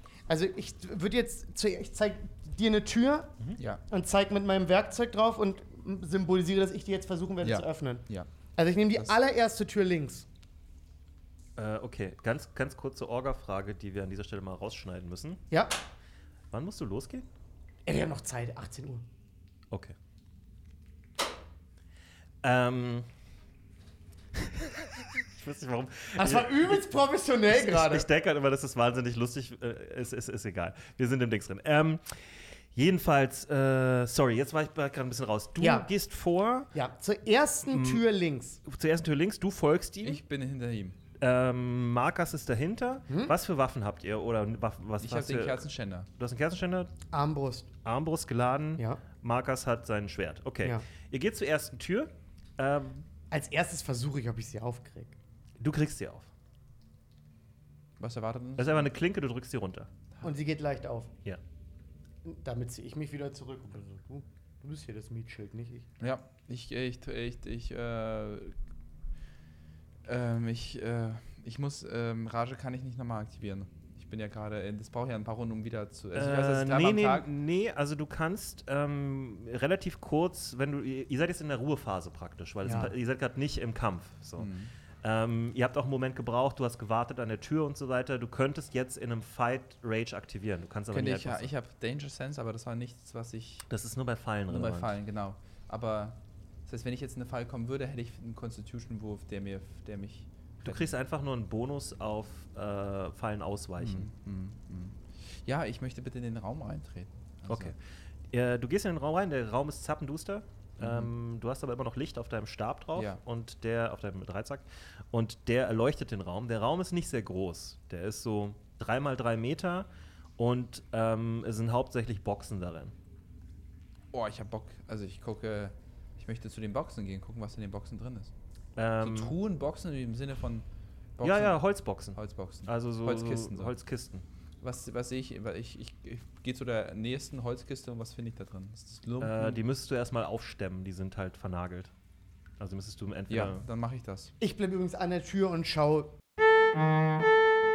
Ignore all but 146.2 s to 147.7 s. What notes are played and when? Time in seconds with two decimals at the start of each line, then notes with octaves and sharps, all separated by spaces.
146.39 A4
146.77 D#3
147.23 A4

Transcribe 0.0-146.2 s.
Also ich würde jetzt, zu, ich zeig dir eine Tür Ja. und zeig mit meinem Werkzeug drauf und symbolisiere, dass ich die jetzt versuchen werde Ja. zu öffnen. Ja. Also ich nehme die Das- allererste Tür links. Äh, okay, ganz, ganz kurze Orga-Frage, die wir an dieser Stelle mal rausschneiden müssen. Ja. Wann musst du losgehen? Ey, wir haben noch Zeit, 18 Uhr. Okay. Ähm. ich weiß nicht warum. Das war übelst professionell ich, gerade. ich denke halt immer, das ist wahnsinnig lustig. Äh, ist, ist, ist egal. Wir sind im Dings drin. Ähm, jedenfalls, äh, sorry, jetzt war ich gerade ein bisschen raus. Du Ja. gehst vor, Ja, zur ersten Tür links. zur ersten Tür links, du folgst ihm. Ich bin hinter ihm. Ähm, Markus ist dahinter. Was für Waffen habt ihr? Oder was, was Ich habe den Kerzenständer. Du hast einen Kerzenständer, Armbrust. Armbrust geladen. Ja. Markus hat sein Schwert. Okay. Ja. Ihr geht zur ersten Tür. Ähm, Als erstes versuche ich, ob ich sie aufkriege. du kriegst sie auf. Was erwartet uns? Das ist einfach eine Klinke, du drückst sie runter. Und sie geht leicht auf. Ja. Damit ziehe ich mich wieder zurück. Und bin so, du, du bist hier das Mietschild, nicht ich. Ja, ich, ich, ich, ich, äh, ähm, ich, äh, ich muss, ähm, Rage kann ich nicht nochmal aktivieren. Ich bin ja gerade, das braucht ja ein paar Runden, um wieder zu. Also ich weiß, Äh, nee, nee, nee, also du kannst ähm, relativ kurz, wenn du, ihr seid jetzt in der Ruhephase praktisch, weil es, Ja. ihr seid gerade nicht im Kampf. So. Mhm. Ähm, ihr habt auch einen Moment gebraucht, du hast gewartet an der Tür und so weiter. Du könntest jetzt in einem Fight Rage aktivieren. Du kannst aber Könnte nicht ich, ja, ich habe Danger Sense, aber das war nichts, was ich Das ist nur bei Fallen nur bei relevant. Fallen, genau. Aber das heißt, wenn ich jetzt in eine Fall kommen würde, hätte ich einen Constitution-Wurf, der mir, der mich. Du kriegst einfach nur einen Bonus auf äh, Fallen ausweichen. Mhm, mhm, mhm. Ja, ich möchte bitte in den Raum eintreten. Also, Okay. Äh, du gehst in den Raum rein, der Raum ist zappenduster. Mhm. Ähm, du hast aber immer noch Licht auf deinem Stab drauf Ja. und der auf deinem Dreizack und der erleuchtet den Raum. Der Raum ist nicht sehr groß. Der ist so drei mal drei Meter und ähm, es sind hauptsächlich Boxen darin. Oh, ich habe Bock. Also ich gucke, ich möchte zu den Boxen gehen, gucken, was in den Boxen drin ist. Ähm, so Truhenboxen im Sinne von Boxen. ja, ja, Holzboxen. Holzboxen. Also so Holzkisten. So. Holzkisten. Was, was sehe ich? Ich, ich, ich gehe zu der nächsten Holzkiste und was finde ich da drin? Ist das Lumpen? Äh, die müsstest du erstmal aufstemmen, die sind halt vernagelt. Also müsstest du entweder. ja, dann mache ich das. Ich bleibe übrigens an der Tür und schaue